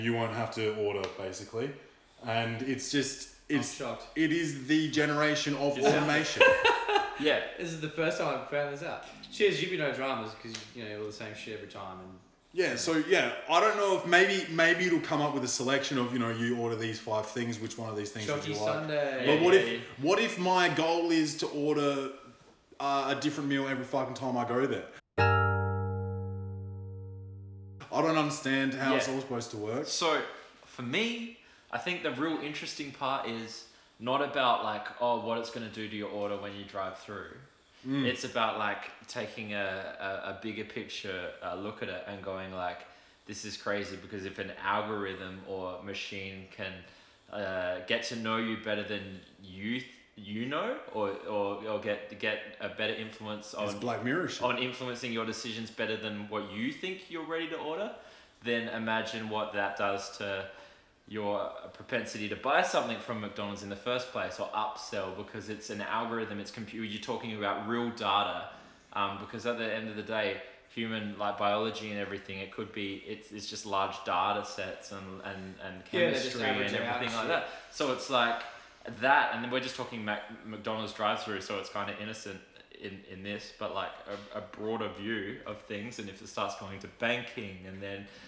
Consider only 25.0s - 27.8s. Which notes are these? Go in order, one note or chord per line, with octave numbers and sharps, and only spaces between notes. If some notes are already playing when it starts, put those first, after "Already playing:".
G2 A#4 G#5 E6 F6 E7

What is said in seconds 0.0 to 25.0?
you won't have to order basically. And it's just it's shocked. it is the generation of Just- automation. Yeah. This is the first time I've found this out. Cheers, you be no dramas because you know all the same shit every time. And Yeah, so yeah, I don't know if maybe maybe it'll come up with a selection of you know you order these five things, which one of these things would you like? Sunday. But what Yeah, if what if my goal is to order uh, a different meal every fucking time I go there?